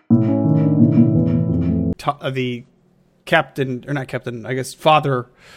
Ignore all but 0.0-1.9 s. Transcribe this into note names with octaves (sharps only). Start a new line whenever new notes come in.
A2
C#4
D#3
D4
A2
A2
E2
E2
F2
A3